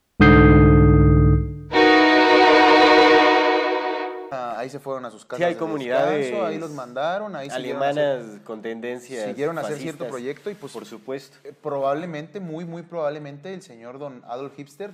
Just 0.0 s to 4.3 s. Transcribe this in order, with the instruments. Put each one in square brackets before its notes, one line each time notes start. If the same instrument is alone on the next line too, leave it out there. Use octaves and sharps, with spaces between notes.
[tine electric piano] C2 G#2 D3 D#6 G6 C7
[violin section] D#4 E4 F#4 A#4 B4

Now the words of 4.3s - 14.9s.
a, ahí se fueron a sus casas. hay de comunidades descanso, ahí los mandaron, ahí hacer- Alemanas con tendencias siguieron a hacer cierto proyecto y pues Por supuesto. eh, probablemente, muy, muy probablemente el señor don Adolf Hipster